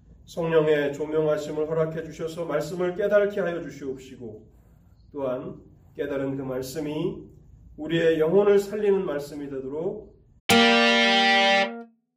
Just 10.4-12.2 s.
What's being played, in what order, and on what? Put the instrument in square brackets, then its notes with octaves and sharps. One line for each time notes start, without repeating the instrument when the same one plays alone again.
[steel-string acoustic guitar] A#3 [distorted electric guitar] D5 G5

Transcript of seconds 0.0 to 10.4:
성령의 조명하심을 허락해 주셔서 말씀을 깨닫게 하여 주시옵시고 또한 깨달은 그 말씀이 우리의 영혼을 살리는 말씀이 되도록